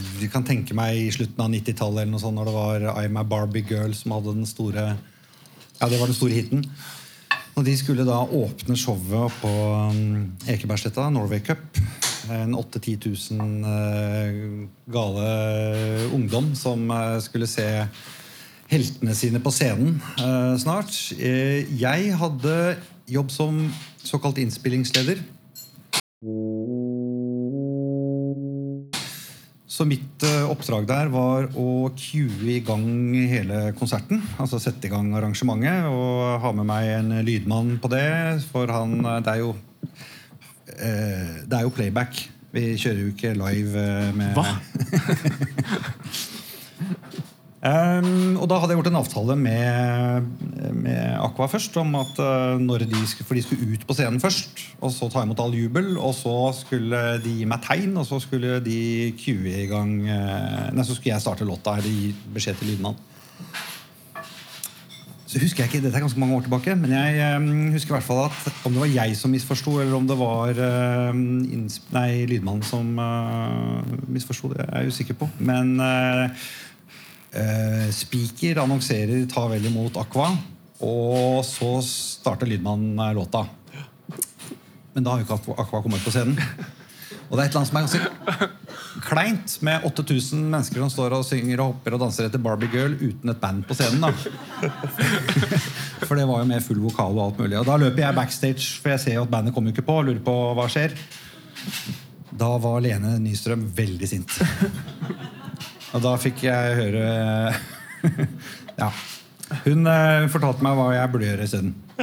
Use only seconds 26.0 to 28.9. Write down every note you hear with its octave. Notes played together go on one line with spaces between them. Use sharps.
A2
B2
C#3
C#3